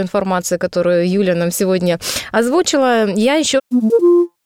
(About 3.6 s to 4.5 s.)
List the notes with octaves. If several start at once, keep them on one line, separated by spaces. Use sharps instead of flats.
B3
A3
A#4
F4